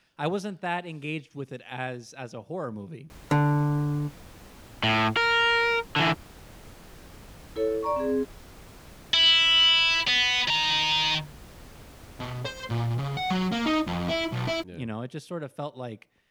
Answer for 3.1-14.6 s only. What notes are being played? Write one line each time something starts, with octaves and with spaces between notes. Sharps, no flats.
D3
A2
A#4
D3 E3
E4 A4 C#5
D5 A#5 C#6
C4 G#4
E4
B3
D#3 A#5
B2
C5
A#2
C#3
F#5
F#3
A#3
D#4
F2
E4
B1
E4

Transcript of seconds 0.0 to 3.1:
I wasn't that engaged with it as as a horror movie.